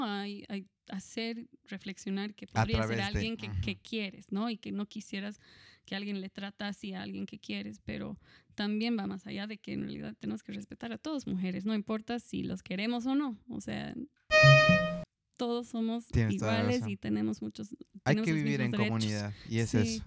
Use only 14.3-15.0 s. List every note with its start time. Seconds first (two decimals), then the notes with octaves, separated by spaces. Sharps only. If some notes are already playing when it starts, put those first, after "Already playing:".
Already playing: D#5
14.43 C#3
14.69 F3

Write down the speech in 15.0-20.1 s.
todos somos iguales y tenemos muchos. Hay que vivir en comunidad y es eso.